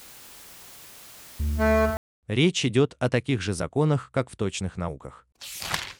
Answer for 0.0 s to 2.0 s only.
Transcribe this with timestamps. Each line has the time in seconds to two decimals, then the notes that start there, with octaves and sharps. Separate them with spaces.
1.39 D2
1.58 A3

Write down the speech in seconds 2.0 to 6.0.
Речь идет о таких же законах, как в точных науках.